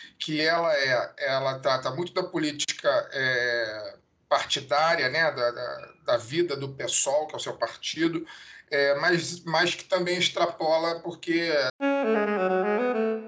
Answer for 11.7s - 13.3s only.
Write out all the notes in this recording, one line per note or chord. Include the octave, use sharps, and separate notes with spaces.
C#4
A3
G#3
G#3
F#3
F#3
G#3
B3
A3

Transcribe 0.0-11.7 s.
que ela é, ela trata muito da política é, partidária, né, da, da, da, vida do PSOL, que é o seu partido, é, mas, mas que também extrapola, porque